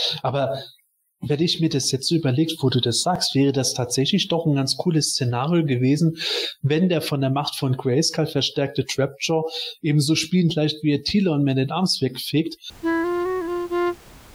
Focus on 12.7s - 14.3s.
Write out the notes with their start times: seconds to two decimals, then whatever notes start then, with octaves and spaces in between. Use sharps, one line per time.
12.83 E4
13.04 F4
13.25 F#4
13.41 E4
13.47 F4
13.69 F4